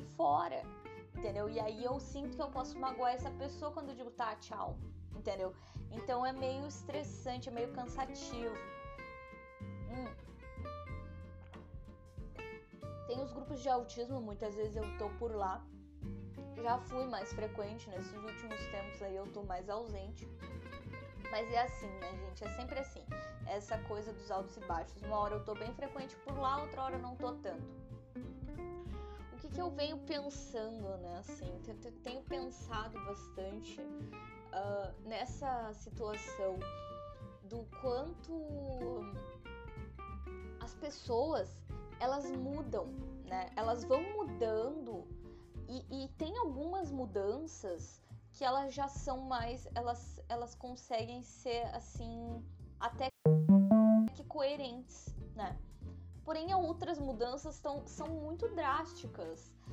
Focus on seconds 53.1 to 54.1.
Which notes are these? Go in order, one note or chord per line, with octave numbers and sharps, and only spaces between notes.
D#3
G3
A3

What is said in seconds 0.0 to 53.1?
fora, entendeu? E aí eu sinto que eu posso magoar essa pessoa quando eu digo tá, tchau, entendeu? Então é meio estressante, é meio cansativo. Hum. Tem os grupos de autismo, muitas vezes eu tô por lá. Já fui mais frequente nesses últimos tempos aí eu tô mais ausente. Mas é assim, né, gente? É sempre assim. Essa coisa dos altos e baixos. Uma hora eu tô bem frequente por lá, outra hora eu não tô tanto. O que, que eu venho pensando, né? Assim, tenho pensado bastante uh, nessa situação do quanto as pessoas elas mudam, né? Elas vão mudando e, e tem algumas mudanças que elas já são mais, elas, elas conseguem ser assim até